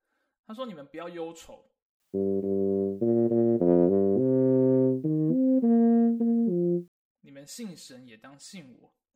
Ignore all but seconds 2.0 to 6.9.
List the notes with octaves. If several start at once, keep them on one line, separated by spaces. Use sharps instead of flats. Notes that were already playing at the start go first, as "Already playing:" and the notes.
G2
G2
A#2
A#2
F2
G2
C3
D#3
C4
A#3
A#3
F3